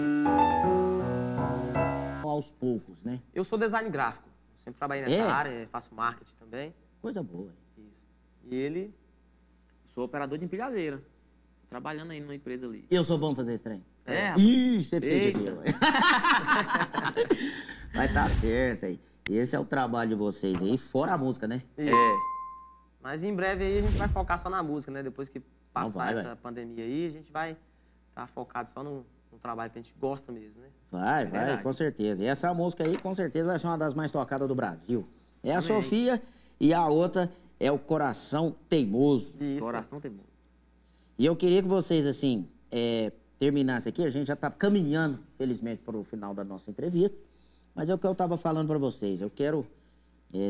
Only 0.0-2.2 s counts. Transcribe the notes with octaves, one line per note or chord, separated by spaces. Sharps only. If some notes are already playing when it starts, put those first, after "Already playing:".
Already playing: D3
E2 G#5
A5
G#5
F#3
B2
C#2
C#2 E5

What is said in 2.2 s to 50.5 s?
aos poucos, né? Eu sou design gráfico. Sempre trabalhei nessa é? área, faço marketing também. Coisa boa. Isso. E ele... Sou operador de empilhadeira. Trabalhando aí numa empresa ali. Eu sou bom fazer esse trem? É. Ih, você precisa Vai tá certo aí. Esse é o trabalho de vocês aí, fora a música, né? Isso. É. Mas em breve aí a gente vai focar só na música, né? Depois que passar vai, essa vai. pandemia aí, a gente vai estar tá focado só no, um trabalho que a gente gosta mesmo, né? Vai, vai, Verdade. com certeza. E essa música aí, com certeza, vai ser uma das mais tocadas do Brasil. É a Amém. Sofia e a outra é o Coração Teimoso. Isso. Coração Teimoso. E eu queria que vocês, assim, é, terminassem aqui. A gente já está caminhando, felizmente, para o final da nossa entrevista. Mas é o que eu estava falando para vocês. Eu quero é,